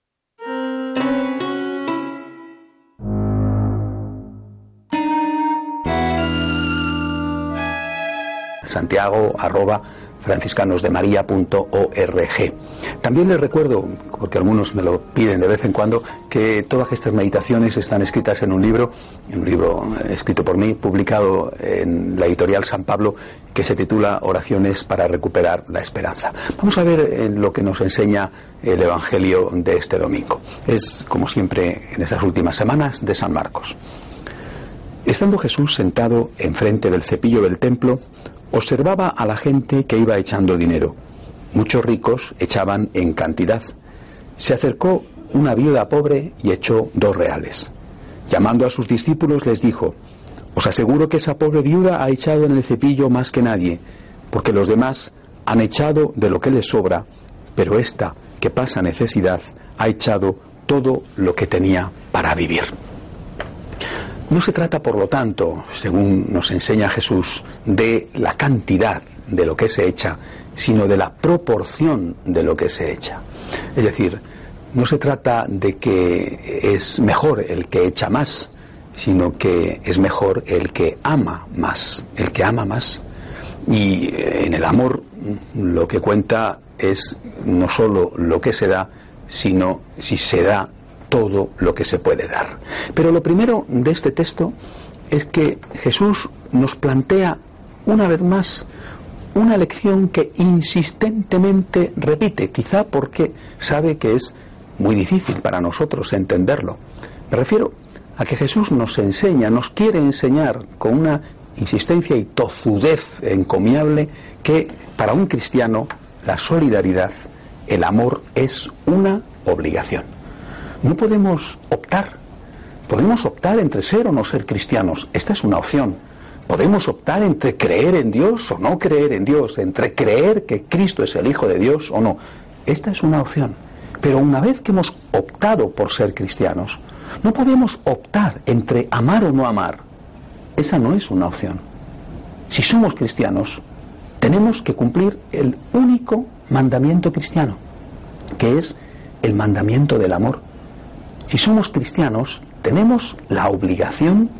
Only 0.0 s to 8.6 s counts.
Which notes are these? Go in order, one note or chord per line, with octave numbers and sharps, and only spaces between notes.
C4 A#4
C4 C#4 B4 C#5
C#4 F#4
E4
G#1
D4 D#4 A#5
E2 E4 F#4
D4 F6
E5 G#5